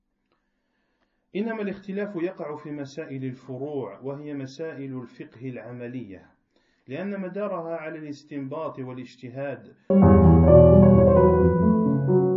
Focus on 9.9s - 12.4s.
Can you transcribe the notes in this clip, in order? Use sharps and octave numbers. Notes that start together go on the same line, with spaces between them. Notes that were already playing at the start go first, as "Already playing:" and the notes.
Already playing: G3 C#5
E2
E2
C#5
B2 D5
G3
C#5
E2 C#5
C5
F#3 B4
F2
A3
C#3
F#3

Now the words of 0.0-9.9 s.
إنما الاختلاف يقع في مسائل الفروع وهي مسائل الفقه العملية لأن مدارها على الاستنباط والاجتهاد